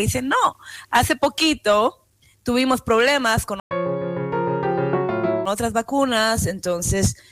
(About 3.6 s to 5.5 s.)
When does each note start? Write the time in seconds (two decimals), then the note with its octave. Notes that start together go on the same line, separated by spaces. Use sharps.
3.71 F3 C#5
3.86 C#3
4.01 F3
4.16 C#3
4.32 F3 A#4
4.47 C#3
4.63 F3 G4
4.78 C#3
4.93 F#3 F#4
5.09 A2 F4
5.23 F#3 E4